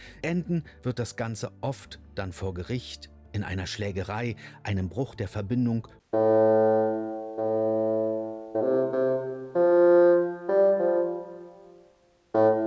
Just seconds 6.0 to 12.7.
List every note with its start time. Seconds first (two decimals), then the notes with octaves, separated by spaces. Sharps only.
6.13 A2
7.38 A2
8.55 A2
8.62 C3
8.93 C3
9.55 F3
10.48 G3
10.79 F3
12.34 A2